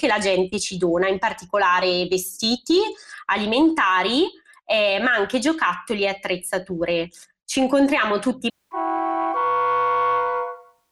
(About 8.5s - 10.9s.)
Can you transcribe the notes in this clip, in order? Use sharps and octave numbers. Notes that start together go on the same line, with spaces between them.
E4 F#4 G5 B5 C#6
B4 F5 A#5 C#6